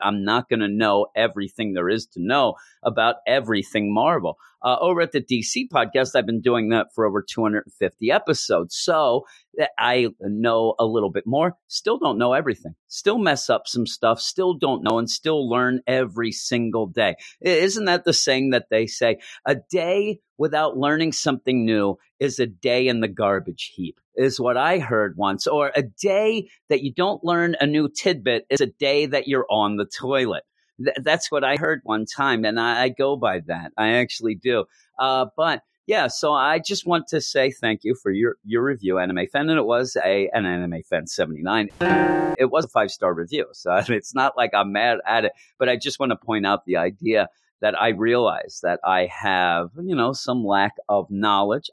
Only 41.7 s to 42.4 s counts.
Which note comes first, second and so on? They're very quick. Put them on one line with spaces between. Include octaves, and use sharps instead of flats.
F3 F#3 D#3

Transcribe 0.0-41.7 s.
I'm not going to know everything there is to know about everything Marvel. Uh, over at the DC podcast, I've been doing that for over 250 episodes. So I know a little bit more, still don't know everything, still mess up some stuff, still don't know, and still learn every single day. Isn't that the saying that they say? A day without learning something new is a day in the garbage heap, is what I heard once. Or a day that you don't learn a new tidbit is a day that you're on the toilet. Th- that's what I heard one time, and I, I go by that. I actually do. Uh, but yeah, so I just want to say thank you for your your review, Anime Fan, and it was a an Anime Fan seventy nine.